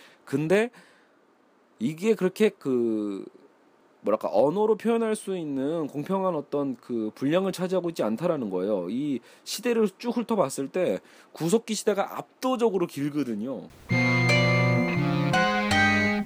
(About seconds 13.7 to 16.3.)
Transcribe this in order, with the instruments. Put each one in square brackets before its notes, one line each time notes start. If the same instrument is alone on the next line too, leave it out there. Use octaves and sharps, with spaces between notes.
[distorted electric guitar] B2 [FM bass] F3 [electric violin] B3 C7
[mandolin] D5
[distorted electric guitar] C#3 [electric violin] D4
[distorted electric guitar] G#3 [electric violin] C5 [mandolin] F#5
[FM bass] G2 [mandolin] D#5 G5 [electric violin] B6 C#7